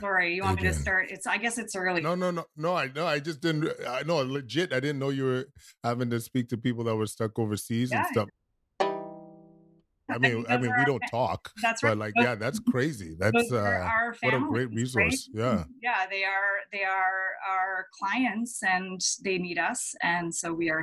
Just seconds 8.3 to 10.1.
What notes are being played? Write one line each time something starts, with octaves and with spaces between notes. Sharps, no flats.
E3 G3 D#4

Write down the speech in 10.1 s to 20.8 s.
I mean i mean we don't talk that's right. but like yeah that's crazy. That's uh what a great resource right? yeah. Yeah they are they are our clients and they need us and so we are